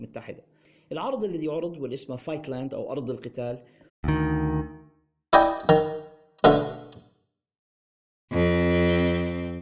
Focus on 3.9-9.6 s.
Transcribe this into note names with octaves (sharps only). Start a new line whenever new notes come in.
D2 D#3
E4 D5 D#5 G5 G#5
D#3
B2 D3 A3
F2 C4